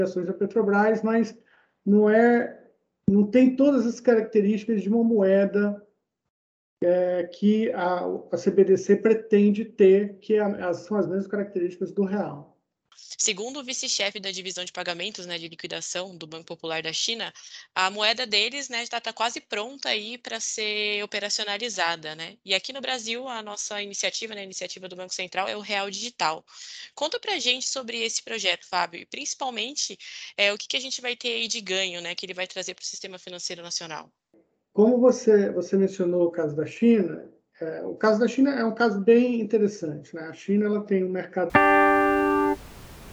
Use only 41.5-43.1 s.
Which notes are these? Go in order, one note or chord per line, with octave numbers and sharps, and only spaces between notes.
D4 G4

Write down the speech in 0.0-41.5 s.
ações da Petrobras, mas não é, não tem todas as características de uma moeda é, que a, a CBDC pretende ter, que é, são as mesmas características do real. Segundo o vice-chefe da divisão de pagamentos né, de liquidação do Banco Popular da China, a moeda deles né, está tá quase pronta aí para ser operacionalizada. Né? E aqui no Brasil, a nossa iniciativa, né, a iniciativa do Banco Central, é o Real Digital. Conta para a gente sobre esse projeto, Fábio, e principalmente é, o que, que a gente vai ter aí de ganho né, que ele vai trazer para o sistema financeiro nacional. Como você, você mencionou o caso da China, é, o caso da China é um caso bem interessante. Né? A China ela tem um mercado